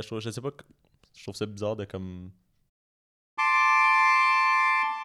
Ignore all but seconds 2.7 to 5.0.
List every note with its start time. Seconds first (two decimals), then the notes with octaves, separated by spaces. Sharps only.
3.38 A5 C6 D6